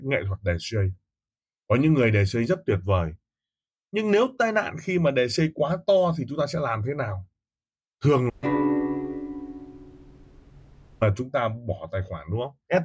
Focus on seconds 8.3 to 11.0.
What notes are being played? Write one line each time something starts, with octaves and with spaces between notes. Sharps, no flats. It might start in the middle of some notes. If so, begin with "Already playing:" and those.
C#3 D4 F#4 B4